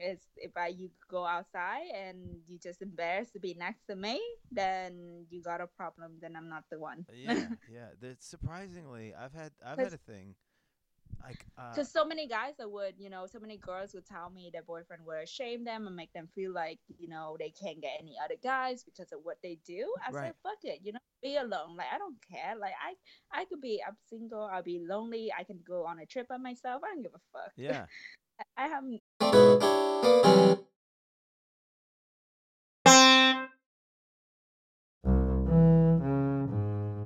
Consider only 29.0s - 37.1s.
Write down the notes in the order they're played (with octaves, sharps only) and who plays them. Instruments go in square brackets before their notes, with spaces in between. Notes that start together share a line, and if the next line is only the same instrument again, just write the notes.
[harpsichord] A3 C4 D5
G#2 B2 E4 B4 C#5
D4 E4 G4 C#5
A#3 B3 D5
C3 E3 F#3 G3 C4 C#4
[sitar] C4
[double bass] C2
E3
C#3
G#2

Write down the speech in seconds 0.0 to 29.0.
It's if I you go outside and you just embarrassed to be next to me, then you got a problem. Then I'm not the one. yeah, yeah. That's surprisingly, I've had I've had a thing like uh, Because so many guys that would, you know, so many girls would tell me their boyfriend would shame them and make them feel like, you know, they can't get any other guys because of what they do. I Right. said, fuck it, you know, be alone. Like I don't care. Like I, I could be, I'm single. I'll be lonely. I can go on a trip by myself. I don't give a fuck. yeah. I have,